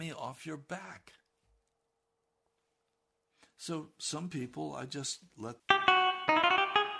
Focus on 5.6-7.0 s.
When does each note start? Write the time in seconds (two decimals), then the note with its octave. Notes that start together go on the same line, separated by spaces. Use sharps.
5.70 G4
5.88 F#4
6.29 D#4
6.36 E4
6.44 F4
6.51 F#4
6.58 G4
6.76 G#4